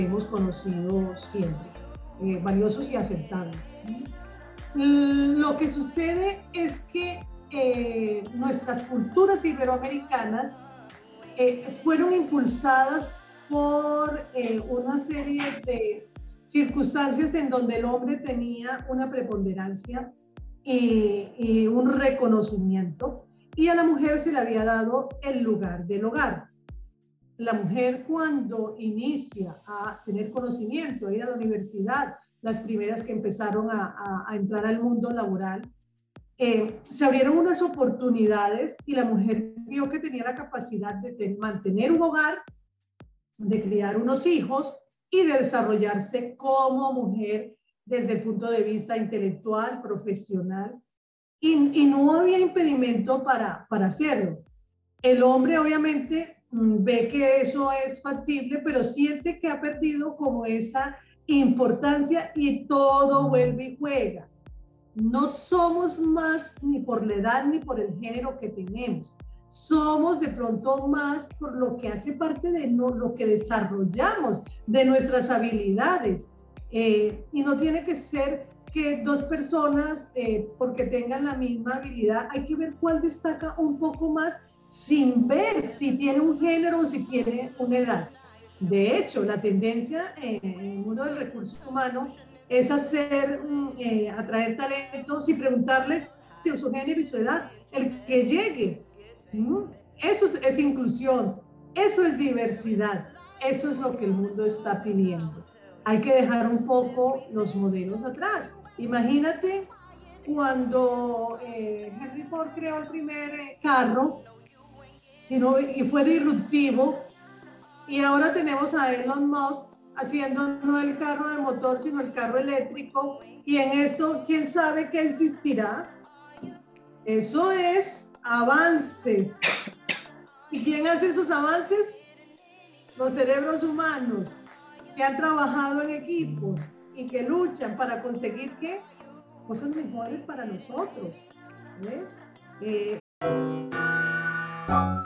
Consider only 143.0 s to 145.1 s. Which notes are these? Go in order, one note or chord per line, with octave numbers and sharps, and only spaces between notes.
C3 D#3 B4 E5
A#2 E3 F#6
F#2 F#5 G#5 D6 E6